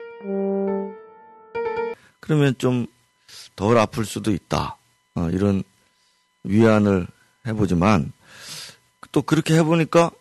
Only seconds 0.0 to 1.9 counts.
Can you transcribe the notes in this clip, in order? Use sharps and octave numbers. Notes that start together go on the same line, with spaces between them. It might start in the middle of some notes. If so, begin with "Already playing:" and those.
Already playing: A#4
G3
A4
A#4
A4
A#4